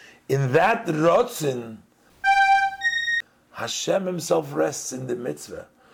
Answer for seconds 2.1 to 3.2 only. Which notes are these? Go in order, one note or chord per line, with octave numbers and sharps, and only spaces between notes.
G5
A#6